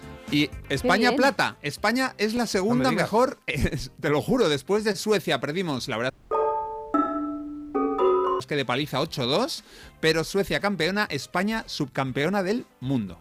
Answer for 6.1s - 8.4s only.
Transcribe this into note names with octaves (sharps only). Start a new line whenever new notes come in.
A4 D5 A5
D4 D#4 E5 E6
C#4 G#4 A4
F#4 A#4 C5 B5 D#6
C5 C6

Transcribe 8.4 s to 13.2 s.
es que de paliza 8-2, pero Suecia campeona, España subcampeona del mundo.